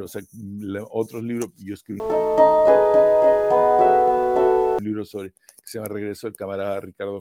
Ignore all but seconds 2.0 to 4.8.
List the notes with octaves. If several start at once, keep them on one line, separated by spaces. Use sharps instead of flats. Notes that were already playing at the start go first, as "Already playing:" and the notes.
Already playing: A3
D#4 A4
D#4
G#4 B4 D#5
D#4
G#4 B4 D#5
B3
F#4 A4 E5
B3
F#4 A4 E5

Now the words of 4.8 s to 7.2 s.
un libro sobre, que se llama Regreso del camarada Ricardo